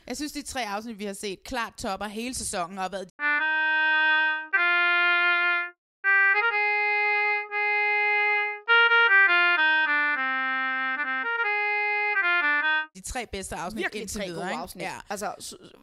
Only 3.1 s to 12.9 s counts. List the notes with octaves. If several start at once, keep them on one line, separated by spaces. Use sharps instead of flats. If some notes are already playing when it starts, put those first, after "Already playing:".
D4
D#4
G4
F4
G4
G#4
A#4
G#4
G#4
A#4
A#4
G4
F4
D#4
D4
C4
D4
C4
A#4
A#4
G#4
G4
F4
D4
D#4